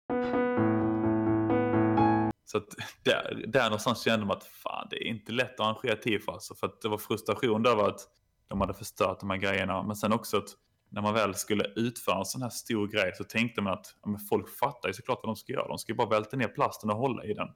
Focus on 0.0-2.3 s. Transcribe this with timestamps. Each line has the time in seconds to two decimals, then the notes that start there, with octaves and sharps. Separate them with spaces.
0.10 B3
0.33 B3
0.57 A2
0.80 A2
1.03 A2
1.26 A2
1.50 B3
1.73 A2
1.97 A2 G#5